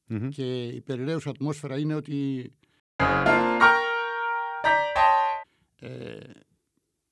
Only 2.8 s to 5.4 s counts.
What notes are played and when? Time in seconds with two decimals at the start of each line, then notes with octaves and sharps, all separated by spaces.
2.99 F#1 C#3 C4 G#4 C7
3.26 A#3 C4 D4 F4
3.60 A#4 G5 A#5 C#6 F6 A#6
4.64 D5 A#5 G6 B6
4.95 C#5 D#5 G5 A5 C6